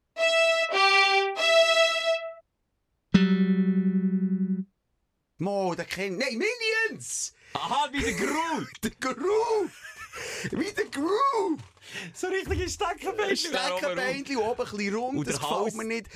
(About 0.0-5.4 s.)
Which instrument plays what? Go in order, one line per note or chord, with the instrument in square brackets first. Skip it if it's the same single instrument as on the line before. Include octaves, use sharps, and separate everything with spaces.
[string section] E5
G4
E5
[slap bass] F#3 G3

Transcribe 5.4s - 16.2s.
Mo, der kennt... Nein, Minions! Aha, wie der Groot! Der Gru! Wie der Groove! So richtige Steckenbein. Steckenbeinchen, oben ein bisschen rund, Und das der Hals, gefällt mir nicht.